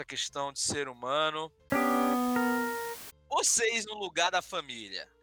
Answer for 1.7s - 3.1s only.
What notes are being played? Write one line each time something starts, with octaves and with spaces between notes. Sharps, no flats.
B3 C#4 D4 G4
A#4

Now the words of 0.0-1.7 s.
questão de ser humano.